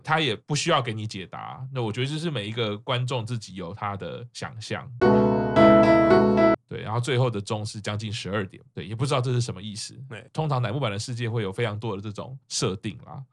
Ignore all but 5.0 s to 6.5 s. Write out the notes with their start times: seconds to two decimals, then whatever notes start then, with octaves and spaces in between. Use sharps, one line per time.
5.01 C#2 B2 A3 F#4
5.56 C#2 B2 A3 E4
5.83 E4
6.10 C#2 B2 A3 F#4
6.37 E4